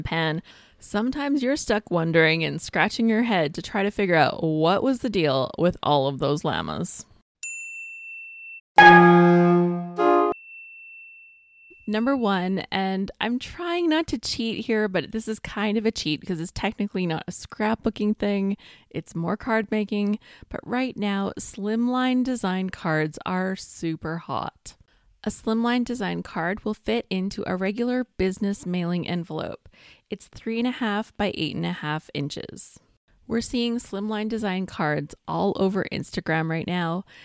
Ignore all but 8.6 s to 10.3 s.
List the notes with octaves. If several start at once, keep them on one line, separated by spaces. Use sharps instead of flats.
F3 G#5
D4 F4 G#4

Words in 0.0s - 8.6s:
pan. Sometimes you're stuck wondering and scratching your head to try to figure out what was the deal with all of those llamas.